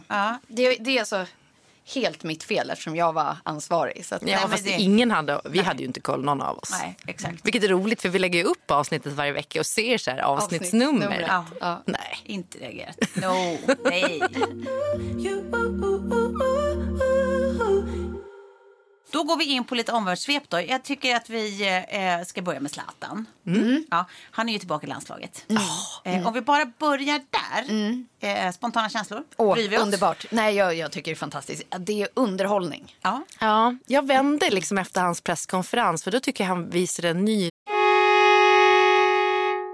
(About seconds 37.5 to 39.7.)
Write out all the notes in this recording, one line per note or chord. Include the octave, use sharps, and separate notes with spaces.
F#4 G#4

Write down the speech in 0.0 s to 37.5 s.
Ja. Det, det är alltså helt mitt fel eftersom jag var ansvarig. Så att, Ja, men fast det- ingen hade, vi hade ju inte koll någon av oss. Nej, exakt. Vilket är roligt för vi lägger upp avsnittet varje vecka och ser så här avsnittsnummer. Ja. Ja. Nej. Inte reagerat. No, nej. Då går vi in på lite omvärldssvep då. Jag tycker att vi eh, ska börja med Zlatan. Ja, han är ju tillbaka i landslaget. Eh, om vi bara börjar där. Eh, spontana känslor. Åh, Bryr vi oss? underbart. Nej, jag, jag tycker det är fantastiskt. Det är underhållning. Ja. Ja, jag vände liksom efter hans presskonferens för då tycker jag han visade en ny